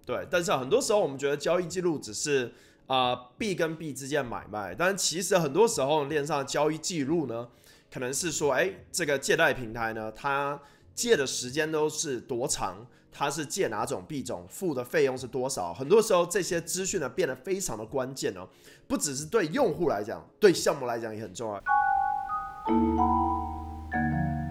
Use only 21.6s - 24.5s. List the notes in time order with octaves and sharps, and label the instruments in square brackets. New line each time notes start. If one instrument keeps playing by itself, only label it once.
[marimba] G5 G#5 C#6 F#6
D#6
D#2 A#3 E4 A4 A5
F#5 G5 A#5 B5
D#2 D3 A#3 F#5 G#6 A6
F3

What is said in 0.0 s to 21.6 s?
对，但是很多时候我们觉得交易记录只是啊币跟币之间买卖，但是其实很多时候链上交易记录呢，可能是说，哎，这个借贷平台呢，它借的时间都是多长。它是借哪种币种，付的费用是多少？很多时候这些资讯呢变得非常的关键哦，不只是对用户来讲，对项目来讲也很重要。